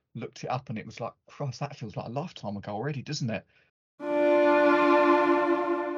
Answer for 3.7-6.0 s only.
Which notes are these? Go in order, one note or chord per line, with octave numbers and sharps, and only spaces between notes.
D4 F4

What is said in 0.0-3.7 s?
Looked it up and it was like, Christ, that feels like a lifetime ago already, doesn't it?